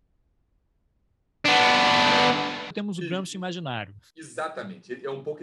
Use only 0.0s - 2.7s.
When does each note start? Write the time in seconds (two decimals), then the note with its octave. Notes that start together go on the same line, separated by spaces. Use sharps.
1.45 B3 D4